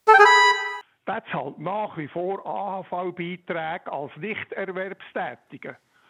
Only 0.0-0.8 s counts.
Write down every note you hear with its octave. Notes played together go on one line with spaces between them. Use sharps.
A4
G5
G#4
B5